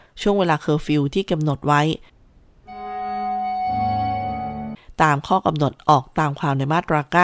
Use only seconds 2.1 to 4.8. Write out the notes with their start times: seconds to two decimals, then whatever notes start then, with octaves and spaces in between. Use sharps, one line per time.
2.68 G#3 F#5
3.63 D#2 G#2 C#4
4.16 D2